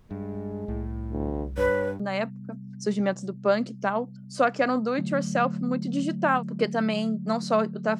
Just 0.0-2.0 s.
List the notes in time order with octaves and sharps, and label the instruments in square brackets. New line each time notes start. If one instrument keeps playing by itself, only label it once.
[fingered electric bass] G2 [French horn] G#3
[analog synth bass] C2 [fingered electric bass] A2
[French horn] D2
[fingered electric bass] G2 [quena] B4 [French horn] C#5